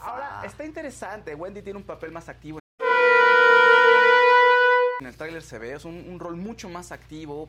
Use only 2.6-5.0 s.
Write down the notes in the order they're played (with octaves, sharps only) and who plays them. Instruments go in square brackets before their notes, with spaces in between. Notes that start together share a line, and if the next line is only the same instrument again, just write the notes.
[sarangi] A#4 [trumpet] B4